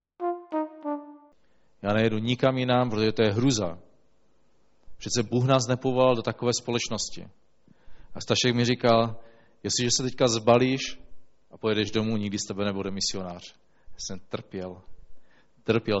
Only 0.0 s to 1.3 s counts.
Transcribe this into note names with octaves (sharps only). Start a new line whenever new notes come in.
F4
D#4
D4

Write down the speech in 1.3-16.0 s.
Já nejedu nikam jinam, protože to je hruza. Přece Bůh nás nepovolal do takové společnosti. A Stašek mi říkal, jestliže se teďka zbalíš a pojedeš domů, nikdy z tebe nebude misionář. Já jsem trpěl, Trpěl